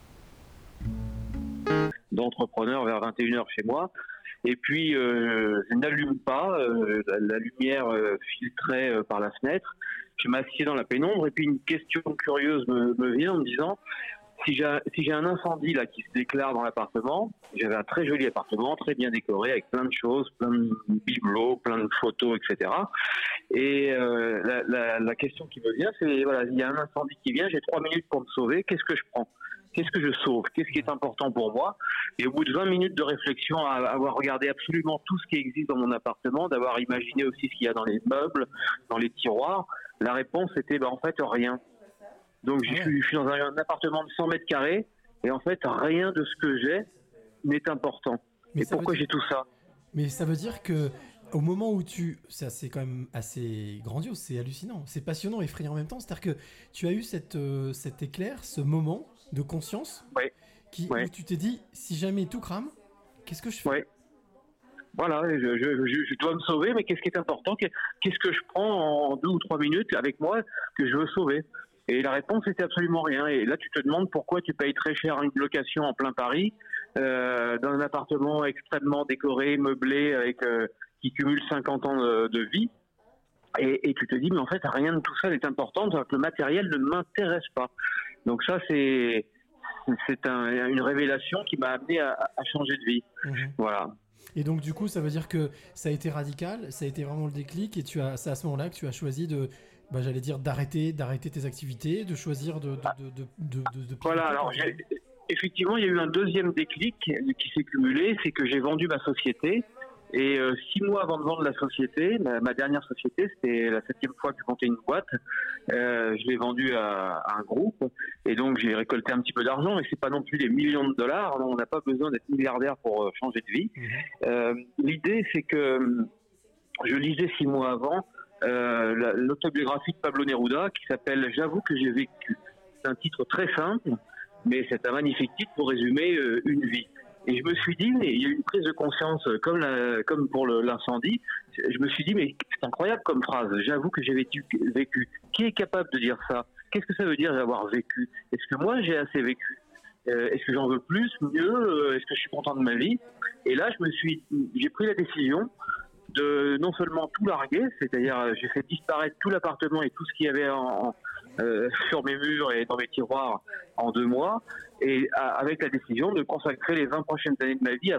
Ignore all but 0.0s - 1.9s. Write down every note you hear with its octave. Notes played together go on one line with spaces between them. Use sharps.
A#1 A2
D2 C#4
D#3 G#4